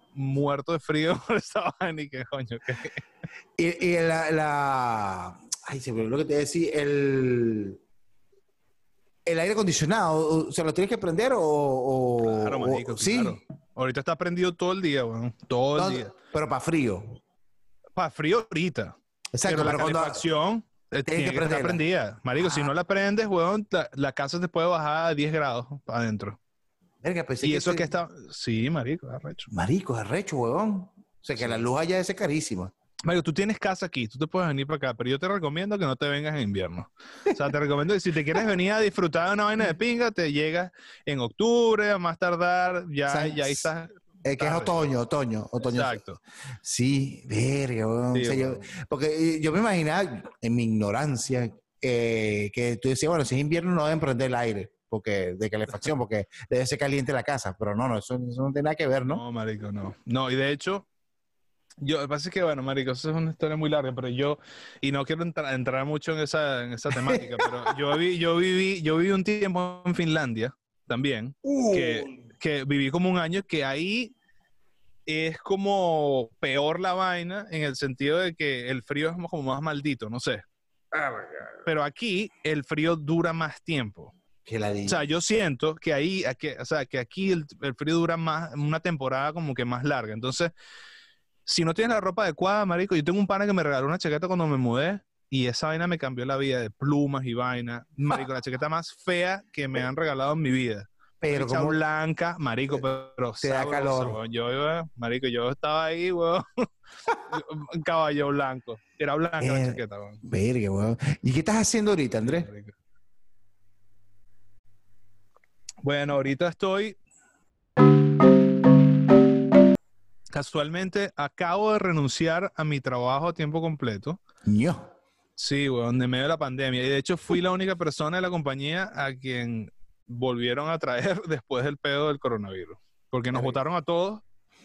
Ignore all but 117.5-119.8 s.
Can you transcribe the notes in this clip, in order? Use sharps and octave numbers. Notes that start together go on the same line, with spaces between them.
D3 A3 D4 G4
G3 C4 G4 C5
D3 G3 C4
A3 C4 G4 D5
G3 C4 F4 D5